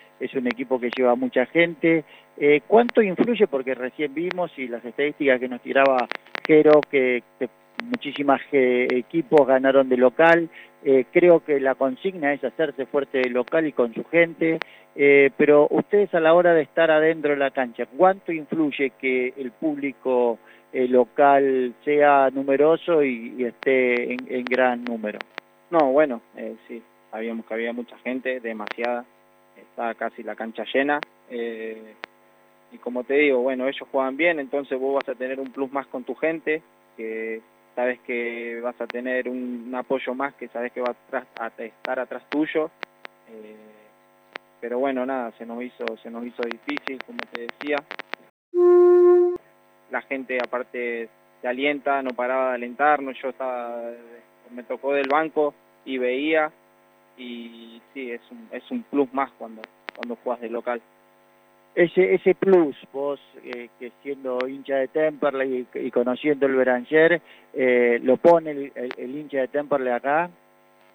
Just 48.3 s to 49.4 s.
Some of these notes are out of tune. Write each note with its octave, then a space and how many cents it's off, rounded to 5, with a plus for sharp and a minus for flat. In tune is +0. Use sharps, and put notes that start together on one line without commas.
F4 +25